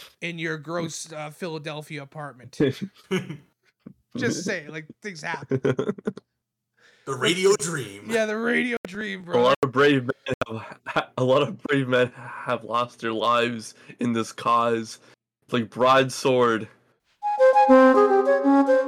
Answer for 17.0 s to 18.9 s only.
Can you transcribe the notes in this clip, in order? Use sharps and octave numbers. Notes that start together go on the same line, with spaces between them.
G#5
C5
G#5
C4
G#4
G4
C#5
C#4
C5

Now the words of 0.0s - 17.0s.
in your gross uh, philadelphia apartment just say like things happen The radio dream. yeah the radio dream bro. A lot of brave men have, a lot of brave men have lost their lives in this cause. It's like broadsword.